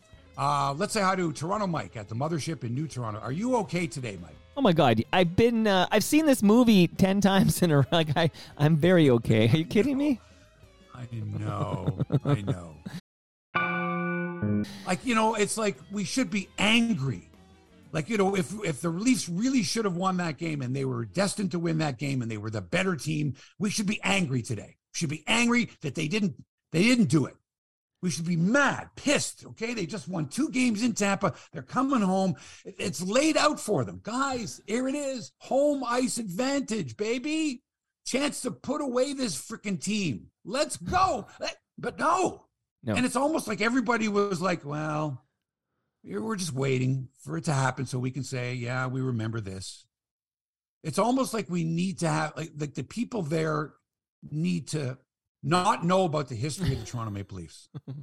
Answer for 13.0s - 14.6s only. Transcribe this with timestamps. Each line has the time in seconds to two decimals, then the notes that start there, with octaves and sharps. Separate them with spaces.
13.55 F3 F#5 D6
14.42 G#2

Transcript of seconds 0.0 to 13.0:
Uh, let's say hi to Toronto Mike at the mothership in New Toronto. Are you okay today, Mike? Oh my God! I've been uh, I've seen this movie ten times in a row. Like I I'm very okay. Are you kidding me? I know, I know.